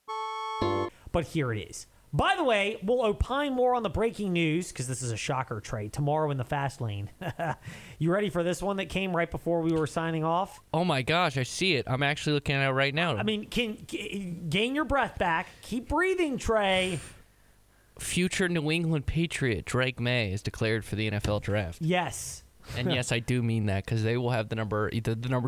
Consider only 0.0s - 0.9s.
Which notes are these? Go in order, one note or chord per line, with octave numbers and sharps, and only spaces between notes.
A4 C#6
G2 F4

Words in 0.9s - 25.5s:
but here it is. By the way, we'll opine more on the breaking news because this is a shocker, Trey. Tomorrow in the fast lane. you ready for this one that came right before we were signing off? Oh my gosh, I see it. I'm actually looking at it right now. I mean, can g- gain your breath back. Keep breathing, Trey. Future New England Patriot Drake Maye is declared for the NFL draft. Yes. And yes, I do mean that because they will have the number either the number